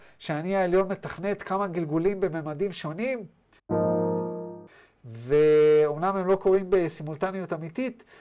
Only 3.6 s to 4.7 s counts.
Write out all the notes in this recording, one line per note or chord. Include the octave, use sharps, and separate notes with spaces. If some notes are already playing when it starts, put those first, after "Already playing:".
G#2 F3 A#3 D#4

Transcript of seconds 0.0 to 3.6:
שאני העליון מתכנת כמה גלגולים בממדים שונים,